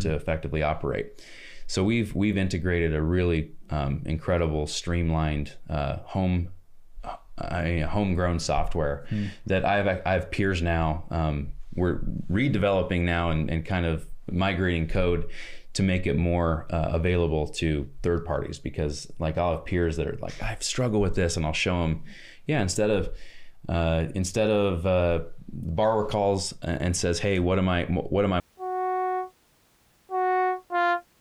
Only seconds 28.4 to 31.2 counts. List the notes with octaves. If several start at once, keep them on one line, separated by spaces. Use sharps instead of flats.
F#4
F#4
F4